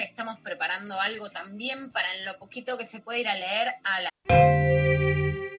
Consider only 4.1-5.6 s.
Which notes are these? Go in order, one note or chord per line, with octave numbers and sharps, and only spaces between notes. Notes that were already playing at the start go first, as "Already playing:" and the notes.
F2 D3 G3 G4 C5 F5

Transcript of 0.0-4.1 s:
Estamos preparando algo también para lo poquito que se puede ir a leer a la,